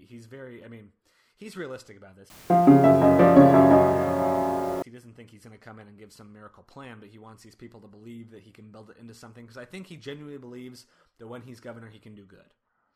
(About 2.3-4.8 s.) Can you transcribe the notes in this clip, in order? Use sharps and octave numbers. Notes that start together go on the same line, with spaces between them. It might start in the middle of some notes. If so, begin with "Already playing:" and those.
F3 F5
C#3 F5
F#2 E5
F#2 D#5
F3 D5
C#3 C#5
F#2 E5
F#2 D#5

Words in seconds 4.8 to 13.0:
He doesn't think he's going to come in and give some miracle plan, but he wants these people to believe that he can build it into something. Because I think he genuinely believes that when he's governor, he can do good.